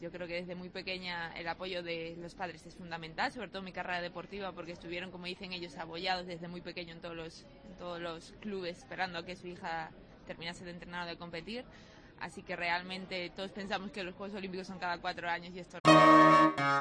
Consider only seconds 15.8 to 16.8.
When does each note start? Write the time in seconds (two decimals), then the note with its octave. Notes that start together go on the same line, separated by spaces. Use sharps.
15.85 D#2 D#4 D5 D#5 C#6
16.58 C#3